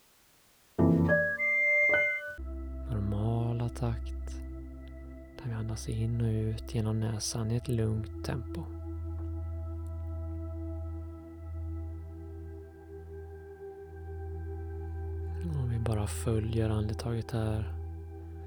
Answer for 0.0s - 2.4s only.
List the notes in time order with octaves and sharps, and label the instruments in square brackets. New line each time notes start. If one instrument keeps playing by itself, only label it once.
[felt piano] F#1 F2 E3
[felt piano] D5 [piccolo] G#6
[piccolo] C7
[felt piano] D5 F#6